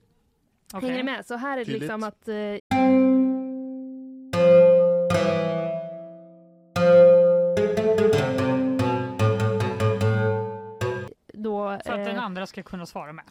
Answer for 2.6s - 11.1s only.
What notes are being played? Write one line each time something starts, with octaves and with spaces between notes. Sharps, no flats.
C4
F3
F3
E3
F3
G#3
A3
G#3
D3
C3
C3
B2
A2
A2
B2
A2
A2
B2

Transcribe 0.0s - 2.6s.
Okej. Hänger ni med? Så här är det liksom att eh,